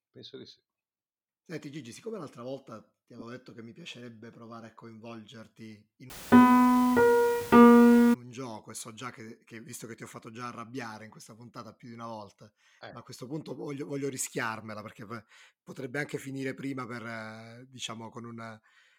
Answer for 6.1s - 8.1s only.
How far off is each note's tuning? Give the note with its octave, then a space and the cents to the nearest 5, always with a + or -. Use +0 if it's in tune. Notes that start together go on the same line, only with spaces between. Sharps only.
B3 +15
A#4 +30
A#3 +35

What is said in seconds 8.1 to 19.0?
un gioco e so già che, che visto che ti ho fatto già arrabbiare in questa puntata più di una volta, eh. a questo punto voglio, voglio, rischiarmela perché potrebbe anche finire prima per, diciamo, con una...